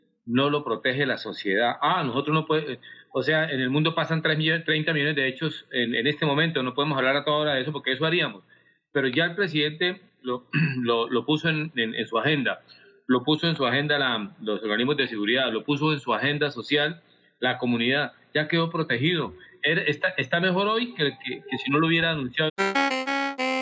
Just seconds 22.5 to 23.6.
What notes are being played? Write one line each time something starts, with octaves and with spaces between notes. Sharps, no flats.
G3
C#4
C4
C#4
C4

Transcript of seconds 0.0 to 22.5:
no lo protege la sociedad. Ah, nosotros no podemos. O sea, en el mundo pasan 3 millones, 30 millones de hechos en, en este momento. No podemos hablar a toda hora de eso porque eso haríamos. Pero ya el presidente lo, lo, lo puso en, en- en su agenda. Lo puso en su agenda la- los organismos de seguridad. Lo puso en su agenda social la comunidad. Ya quedó protegido. Era- Está, está mejor hoy que, que- si no lo hubiera anunciado